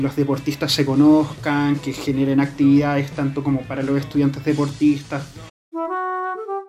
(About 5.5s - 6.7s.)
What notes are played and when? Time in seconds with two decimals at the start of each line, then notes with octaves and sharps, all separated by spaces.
5.73 E4
5.89 F#4
6.36 A4
6.47 G4